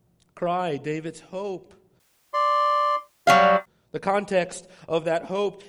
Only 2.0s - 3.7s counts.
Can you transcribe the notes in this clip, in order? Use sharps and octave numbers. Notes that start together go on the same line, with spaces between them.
D5 C6
F#3 G3 F#4 F5